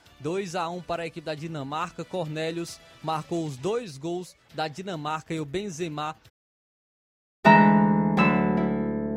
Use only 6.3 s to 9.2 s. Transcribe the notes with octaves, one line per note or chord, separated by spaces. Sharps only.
D2 E3 G#3 E5 A#5 B5
D2 F#3 B5 E6
E4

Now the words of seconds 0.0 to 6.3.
2 a 1 para a equipe da Dinamarca. Cornelius marcou os dois gols da Dinamarca e o Benzema